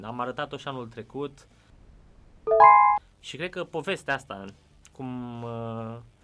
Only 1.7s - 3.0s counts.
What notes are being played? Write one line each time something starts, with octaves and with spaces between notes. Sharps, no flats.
A4 E5
G#5 B5 C6 C7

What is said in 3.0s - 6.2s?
și cred că povestea asta, cum, uh,